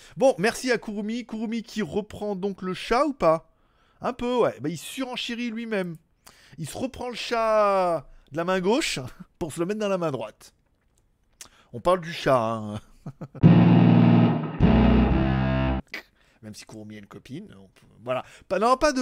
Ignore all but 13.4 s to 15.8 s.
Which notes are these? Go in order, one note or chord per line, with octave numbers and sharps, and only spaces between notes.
A#2 D#3 F3 C4
B1 E2 F3 A3
C2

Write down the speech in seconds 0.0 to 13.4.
Bon, merci à Kurumi. Kurumi qui reprend donc le chat ou pas? Un peu, ouais. Bah, il surenchérit lui-même. Il se reprend le chat de la main gauche pour se le mettre dans la main droite. On parle du chat, hein.